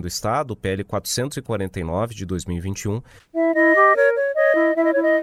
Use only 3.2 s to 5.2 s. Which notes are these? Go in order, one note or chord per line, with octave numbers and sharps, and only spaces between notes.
E4 E5
E4 D#5
G4
A#4 C#5
C#5
C#5 D#5
E4
E4 E5
D#5
E4 C#5
D#5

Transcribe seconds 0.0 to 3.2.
do estado, o PL 449 de 2021,